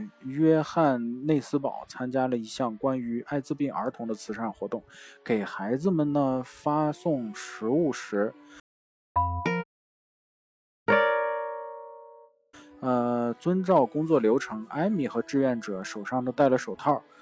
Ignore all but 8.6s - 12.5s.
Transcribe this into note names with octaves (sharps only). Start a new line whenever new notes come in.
F2 F5 B5
F3 A#4
A#4 C#5 D5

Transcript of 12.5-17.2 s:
呃，遵照工作流程，艾米和志愿者手上都戴了手套。